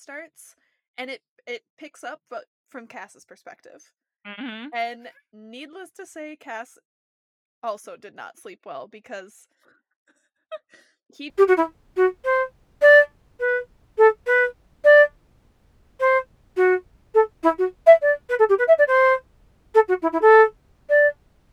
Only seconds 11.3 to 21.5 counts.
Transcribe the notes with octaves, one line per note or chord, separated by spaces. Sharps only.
G4
F#4
E4
F#4
C5
D5
B4
A4
B4
D5
C5
F#4
A4
E4
F#4
E5
D5
B4
A4
G4
B4
E5
D5
C5
A4
F#4
E4
E4
A4
D5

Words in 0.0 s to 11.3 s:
starts and it it picks up but from Cass's perspective. Mhm. And needless to say Cass also did not sleep well because he